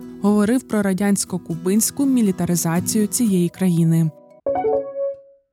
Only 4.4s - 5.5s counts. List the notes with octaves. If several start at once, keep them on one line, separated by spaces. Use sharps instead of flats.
C#5
F#5
A4
C#5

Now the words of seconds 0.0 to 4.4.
говорив про радянсько-кубинську мілітаризацію цієї країни.